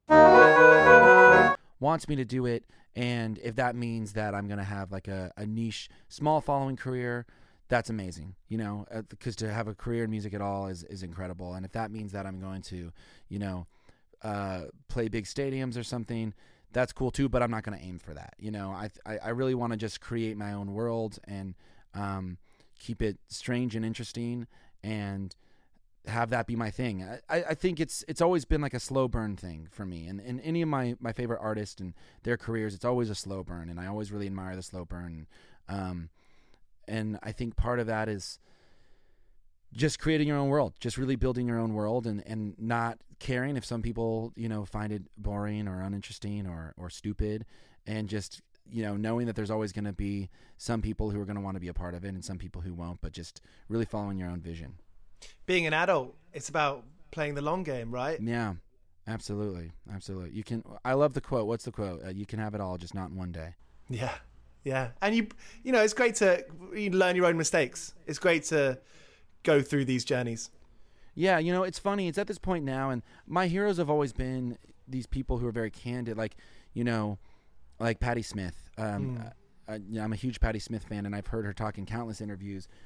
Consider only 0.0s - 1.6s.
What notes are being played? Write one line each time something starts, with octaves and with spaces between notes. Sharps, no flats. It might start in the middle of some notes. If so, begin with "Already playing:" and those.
D#2 D#4
F#4
D#3 B4
C#5
D#3 B4
C#5
D#2
B4
F#3 B4
B4
D#2
C#5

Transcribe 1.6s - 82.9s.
wants me to do it. And if that means that i'm going to have like a, a niche small following career that's amazing, you know, because uh, to have a career in music at all is, is incredible. And if that means that I'm going to, you know, uh, play big stadiums or something, that's cool too. But I'm not going to aim for that. You know, I I, I really want to just create my own world and um, keep it strange and interesting and have that be my thing. I, I think it's it's always been like a slow burn thing for me. And, and any of my, my favorite artists and their careers, it's always a slow burn. And I always really admire the slow burn. Um, and I think part of that is just creating your own world, just really building your own world and, and not caring if some people, you know, find it boring or uninteresting or, or stupid and just, you know, knowing that there's always going to be some people who are going to want to be a part of it and some people who won't, but just really following your own vision. Being an adult, it's about playing the long game, right? Yeah, absolutely. Absolutely. You can, I love the quote. What's the quote? Uh, you can have it all, just not in one day. Yeah. Yeah, and you you know it's great to you learn your own mistakes. It's great to go through these journeys. Yeah, you know, it's funny. It's at this point now, and my heroes have always been these people who are very candid, like you know, like Patti Smith. Um, Mm. I, I'm a huge Patti Smith fan, and I've heard her talk in countless interviews